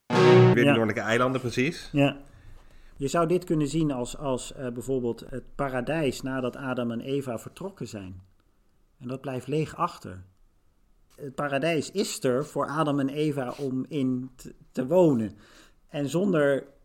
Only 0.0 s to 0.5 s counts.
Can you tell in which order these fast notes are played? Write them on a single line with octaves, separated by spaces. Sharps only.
B2 D#3 F#3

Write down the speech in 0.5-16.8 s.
de Ja. noordelijke eilanden, precies. Ja. Je zou dit kunnen zien als, als eh, bijvoorbeeld het paradijs nadat Adam en Eva vertrokken zijn. En dat blijft leeg achter. Het paradijs is er voor Adam en Eva om in te, te wonen. En zonder